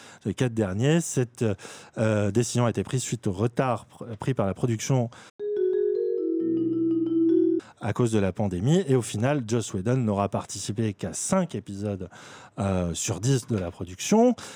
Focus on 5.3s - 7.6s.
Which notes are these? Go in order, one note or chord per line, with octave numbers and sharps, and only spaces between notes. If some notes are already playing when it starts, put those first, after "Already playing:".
G#4
F#4
G#4
A#4
E4
B2 F#3 B3 E4
D#4
E4
D#4
E4
F#4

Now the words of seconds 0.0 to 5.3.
de 4 derniers. Cette euh, décision a été prise suite au retard pr- pris par la production